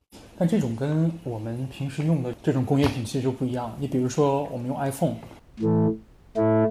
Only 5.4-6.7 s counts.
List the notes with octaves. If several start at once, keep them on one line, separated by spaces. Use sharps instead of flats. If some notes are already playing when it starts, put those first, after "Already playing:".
A2 E3 A3
A2 A3 E4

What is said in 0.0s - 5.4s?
但这种跟我们平时用的这种工业品其实就不一样。你比如说，我们用 iPhone，